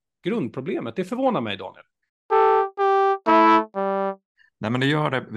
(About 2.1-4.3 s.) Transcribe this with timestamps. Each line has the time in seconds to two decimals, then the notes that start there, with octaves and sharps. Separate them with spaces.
2.31 G4 A4
2.79 G4
3.27 A3 E4
3.76 G3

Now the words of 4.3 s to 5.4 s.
Nej, men det gör det.